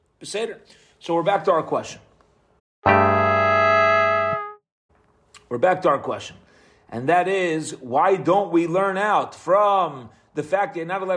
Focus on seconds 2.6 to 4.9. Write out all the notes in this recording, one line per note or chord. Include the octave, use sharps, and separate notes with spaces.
G2 A3 G4 G#4 E5